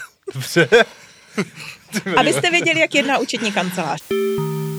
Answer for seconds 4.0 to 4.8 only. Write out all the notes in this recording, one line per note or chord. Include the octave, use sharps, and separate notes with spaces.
A3 G4
D#3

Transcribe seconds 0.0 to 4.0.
Dobře. Abyste věděli, jak jedná účetní kancelář.